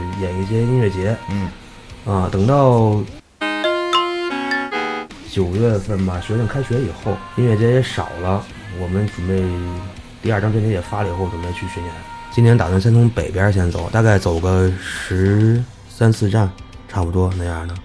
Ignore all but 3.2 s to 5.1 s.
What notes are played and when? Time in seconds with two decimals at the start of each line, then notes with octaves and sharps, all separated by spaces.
3.40 G#3 D#4
3.64 F4 D#5
3.93 C6 E6
4.30 B2 C#4
4.51 A6
4.72 D#2 B3 G#4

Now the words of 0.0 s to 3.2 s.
演一些音乐节，嗯啊，等到